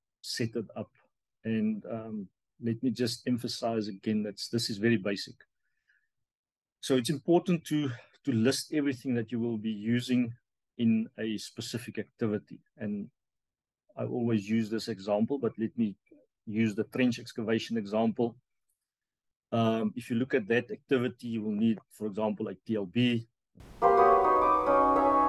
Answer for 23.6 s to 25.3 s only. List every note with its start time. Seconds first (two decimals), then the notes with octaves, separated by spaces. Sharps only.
23.82 A#3 G4 B4 C5
23.97 F#4 B4 C#5 D#6
24.24 D#4
24.41 D6 D#6
24.66 C#4 D#4
24.96 D#4 C#5 E5 G#5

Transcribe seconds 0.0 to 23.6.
set it up. And um, let me just emphasize again that this is very basic. So it's important to to list everything that you will be using in a specific activity. And I always use this example, but let me use the trench excavation example. Um, if you look at that activity, you will need, for example, a TLB,